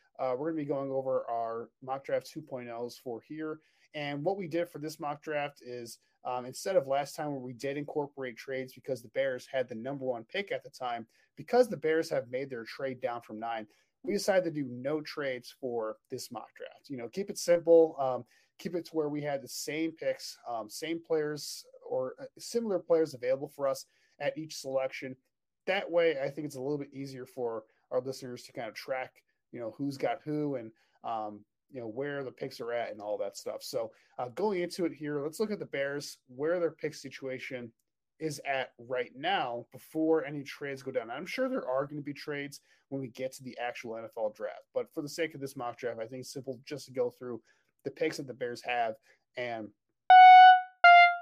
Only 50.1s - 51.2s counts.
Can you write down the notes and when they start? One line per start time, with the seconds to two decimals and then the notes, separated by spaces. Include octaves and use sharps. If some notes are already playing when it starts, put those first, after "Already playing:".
Already playing: F#5
50.84 F5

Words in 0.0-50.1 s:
uh, we're going to be going over our mock draft 2.0s for here. And what we did for this mock draft is um, instead of last time where we did incorporate trades because the Bears had the number one pick at the time, because the Bears have made their trade down from nine, we decided to do no trades for this mock draft. You know, keep it simple, um, keep it to where we had the same picks, um, same players or uh, similar players available for us at each selection. That way, I think it's a little bit easier for our listeners to kind of track, you know, who's got who and, um, you know, where the picks are at and all that stuff. So uh, going into it here, let's look at the Bears, where their pick situation is at right now before any trades go down. I'm sure there are going to be trades when we get to the actual NFL draft, but for the sake of this mock draft, I think it's simple just to go through the picks that the Bears have and